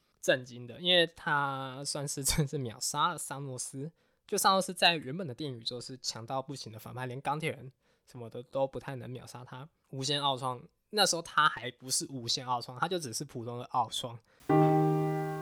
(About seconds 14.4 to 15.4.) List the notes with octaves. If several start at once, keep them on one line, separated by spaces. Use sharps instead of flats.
D#3 G4